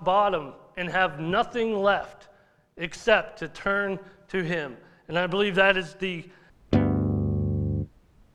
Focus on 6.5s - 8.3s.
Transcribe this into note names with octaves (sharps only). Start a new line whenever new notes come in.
D2 G2 B3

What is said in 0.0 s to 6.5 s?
bottom and have nothing left except to turn to him. And I believe that is, the,